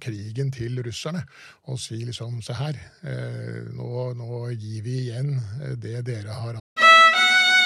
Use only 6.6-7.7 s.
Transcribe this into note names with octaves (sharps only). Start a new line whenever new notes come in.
E5
F#5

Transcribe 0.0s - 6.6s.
krigen til russerne og si liksom se her, eh, nå, nå gir vi igjen eh, det dere har